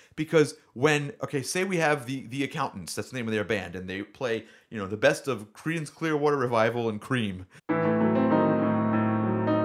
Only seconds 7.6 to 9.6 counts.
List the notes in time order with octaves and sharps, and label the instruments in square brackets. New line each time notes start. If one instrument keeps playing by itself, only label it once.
[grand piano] A2 E3 E4
A3
F#3 A3
C4
D#3 F#3 D#4
A2
A2
F#3
D#4